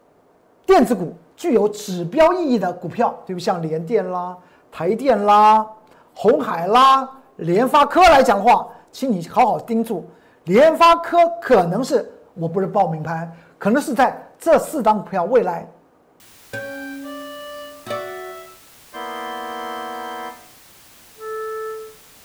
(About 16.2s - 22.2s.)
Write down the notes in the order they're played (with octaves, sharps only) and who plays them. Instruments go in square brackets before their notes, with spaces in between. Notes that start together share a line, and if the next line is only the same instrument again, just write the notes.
[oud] C#4 [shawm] G5
[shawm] D5
[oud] F#4 D5 [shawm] E5
[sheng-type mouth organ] A#3 B3 E4 D5 C6 G6
[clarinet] A4